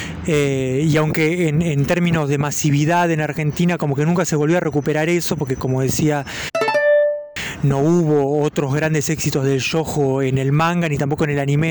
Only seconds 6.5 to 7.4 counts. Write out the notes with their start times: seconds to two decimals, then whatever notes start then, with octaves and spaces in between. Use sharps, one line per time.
6.55 E5
6.61 A4
6.68 A5
6.74 D5